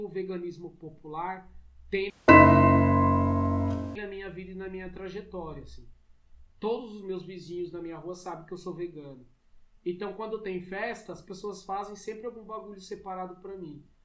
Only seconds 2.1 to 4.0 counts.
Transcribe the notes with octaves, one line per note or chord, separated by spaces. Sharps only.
F#1 D#4 E4 C6 B6 E7